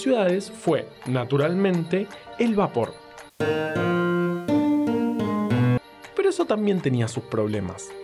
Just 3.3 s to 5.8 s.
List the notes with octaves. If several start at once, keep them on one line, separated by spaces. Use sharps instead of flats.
D#3
F3
D4
A#3
G#3
B2